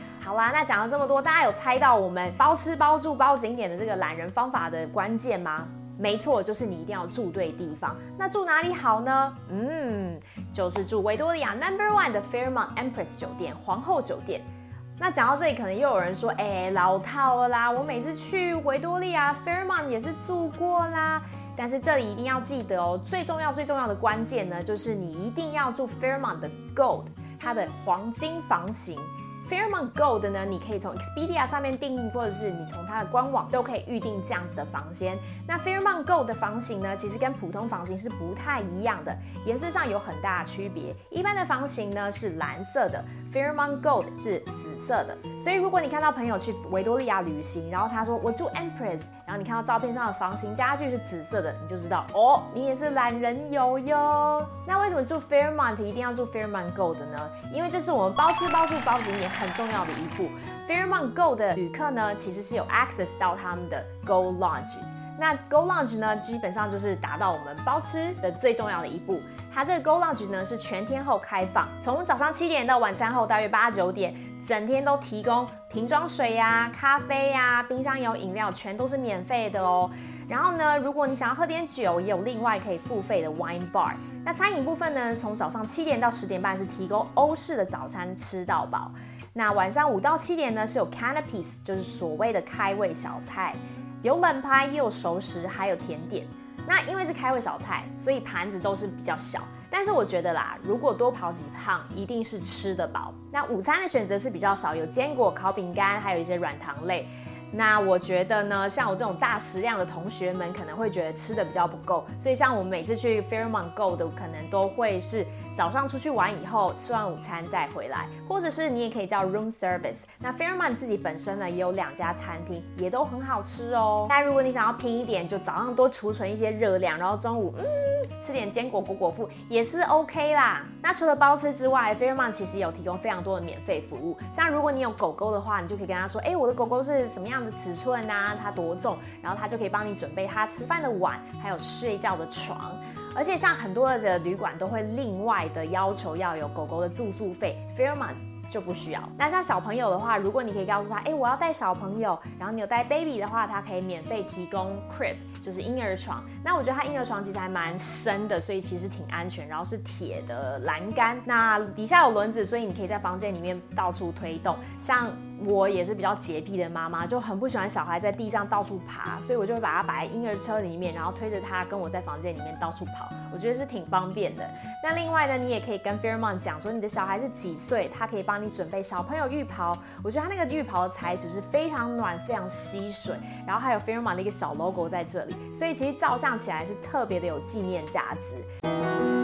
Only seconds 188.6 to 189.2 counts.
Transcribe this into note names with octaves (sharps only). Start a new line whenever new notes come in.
D#3 E3 D#4
E3 F#3 F#4
B3